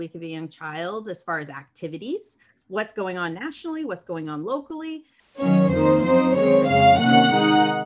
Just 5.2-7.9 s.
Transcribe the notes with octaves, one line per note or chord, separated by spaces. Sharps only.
D#3 F#3 C#4 C#5
F2 D#3 A#3 D#4 C5
F#2 F3 C4 D#4 C5
D#3 G#3 C4 C#5
F2 C#3 G#3 C#4 F5
C3 D#3 A#3 C#4 F#5
D#3 G#3 D#4